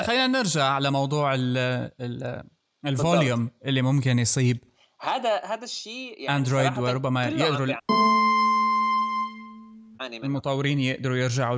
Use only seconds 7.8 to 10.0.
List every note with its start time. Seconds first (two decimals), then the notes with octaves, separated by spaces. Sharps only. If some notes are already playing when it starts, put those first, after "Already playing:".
7.89 A3 C6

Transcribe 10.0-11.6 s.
المطورين يقدروا يرجعوا